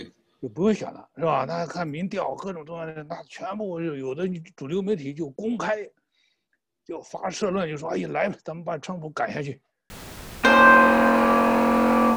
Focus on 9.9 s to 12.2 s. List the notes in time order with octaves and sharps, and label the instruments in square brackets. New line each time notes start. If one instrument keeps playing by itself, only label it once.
[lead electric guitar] A#3 C#4 [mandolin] C5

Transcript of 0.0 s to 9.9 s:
就不用选了，是吧？那看民调各种东西，那全部有的主流媒体就公开就发社论，就说哎呀，来吧，咱们把川普赶下去。